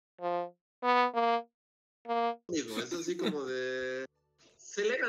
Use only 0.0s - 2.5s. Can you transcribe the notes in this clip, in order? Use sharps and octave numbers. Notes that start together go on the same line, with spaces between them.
F3
B3
A#3
A#3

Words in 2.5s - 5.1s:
mismo. Es así como de. Selena